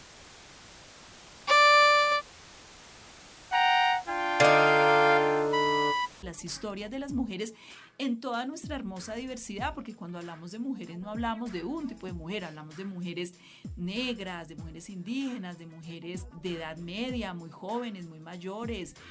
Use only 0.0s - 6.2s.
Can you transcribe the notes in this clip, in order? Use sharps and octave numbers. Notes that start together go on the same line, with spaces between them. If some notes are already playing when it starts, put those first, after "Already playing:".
D5
F#5 G5 A#5
D4 F4 G5
D3 D#4 F5
B5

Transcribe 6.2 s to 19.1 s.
las historias de las mujeres en toda nuestra hermosa diversidad, porque cuando hablamos de mujeres no hablamos de un tipo de mujer, hablamos de mujeres negras, de mujeres indígenas, de mujeres de edad media, muy jóvenes, muy mayores,